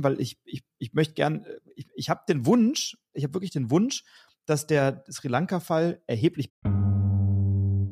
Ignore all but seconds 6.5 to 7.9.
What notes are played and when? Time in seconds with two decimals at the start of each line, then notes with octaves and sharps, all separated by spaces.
6.65 G2 G#3